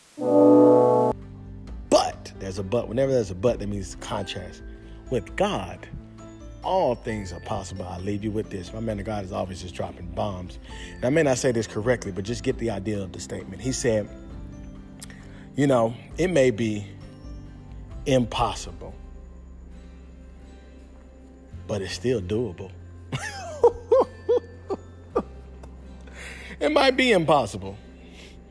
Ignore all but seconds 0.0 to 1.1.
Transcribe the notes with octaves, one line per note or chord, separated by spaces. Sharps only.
B2 A3 B3 D4